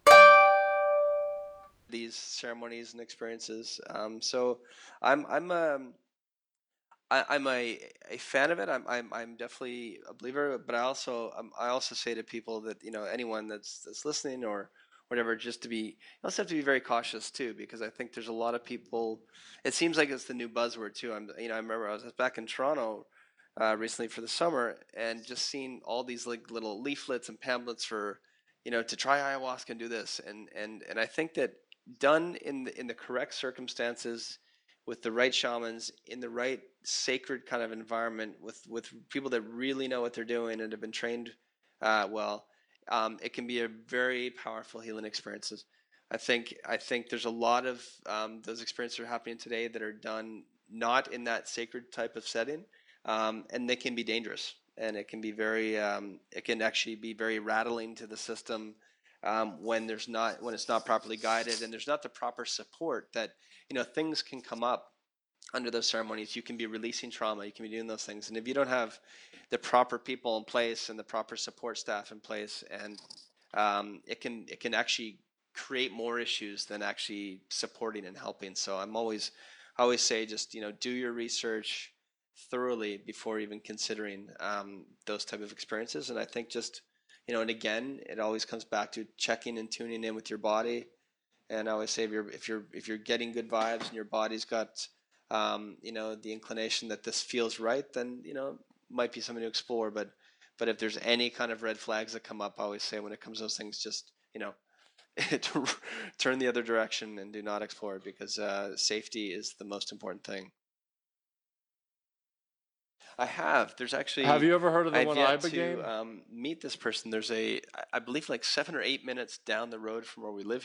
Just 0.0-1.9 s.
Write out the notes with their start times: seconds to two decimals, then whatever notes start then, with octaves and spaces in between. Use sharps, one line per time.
0.07 D5 G5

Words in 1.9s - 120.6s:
these ceremonies and experiences. Um, so I'm I'm um, I, am a, a fan of it. I'm, I'm I'm definitely a believer, but I also um, I also say to people that you know anyone that's that's listening or whatever, just to be you also have to be very cautious too, because I think there's a lot of people. It seems like it's the new buzzword too. I'm you know I remember I was back in Toronto uh, recently for the summer, and just seeing all these like little leaflets and pamphlets for you know to try ayahuasca and do this, and and and I think that done in the, in the correct circumstances with the right shamans in the right sacred kind of environment with with people that really know what they're doing and have been trained uh, well, um, it can be a very powerful healing experiences. I think I think there's a lot of um, those experiences that are happening today that are done not in that sacred type of setting, um, and they can be dangerous and it can be very um, it can actually be very rattling to the system um, when there's not when it's not properly guided and there's not the proper support that you know things can come up under those ceremonies you can be releasing trauma you can be doing those things. And if you don't have the proper people in place and the proper support staff in place and um, it can it can actually create more issues than actually supporting and helping. So i'm always I always say just you know do your research thoroughly before even considering um, those type of experiences. And i think just you know and again it always comes back to checking and tuning in with your body. And i always say if you're if you're if you're getting good vibes and your body's got um, you know the inclination that this feels right then you know might be something to explore but but if there's any kind of red flags that come up i always say when it comes to those things just you know turn the other direction and do not explore because uh, safety is the most important thing I have. There's actually. Have you ever heard of the I've one Ibogaine? to um, meet this person. There's a, I believe, like seven or eight minutes down the road from where we live